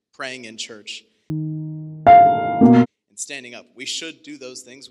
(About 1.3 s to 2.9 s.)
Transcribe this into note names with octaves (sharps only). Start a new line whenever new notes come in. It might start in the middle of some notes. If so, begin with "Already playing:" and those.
Already playing: D#3
F5
B2 A#3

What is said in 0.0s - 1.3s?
praying in church